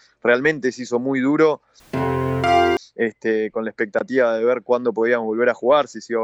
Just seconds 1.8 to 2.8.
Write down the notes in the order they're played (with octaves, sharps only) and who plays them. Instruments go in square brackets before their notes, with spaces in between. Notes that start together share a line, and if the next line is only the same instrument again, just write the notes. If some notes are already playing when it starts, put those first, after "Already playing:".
[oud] F2 [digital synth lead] C3
[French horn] F4 [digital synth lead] G4 [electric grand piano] F5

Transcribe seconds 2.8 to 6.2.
este, con la expectativa de ver cuándo podíamos volver a jugar, si se iba a